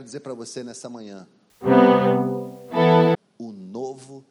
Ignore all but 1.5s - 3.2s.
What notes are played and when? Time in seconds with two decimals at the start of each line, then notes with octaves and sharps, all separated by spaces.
1.66 C3 G3 B3
2.73 E3 B3 E4 A4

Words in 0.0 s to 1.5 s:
dizer para você nessa manhã: